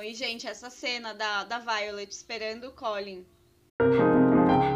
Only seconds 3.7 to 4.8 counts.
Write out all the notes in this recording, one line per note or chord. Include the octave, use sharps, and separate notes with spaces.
C3 A#4
F3 G#3 D#4
C3
F3 G#3 D#4
C#2 G5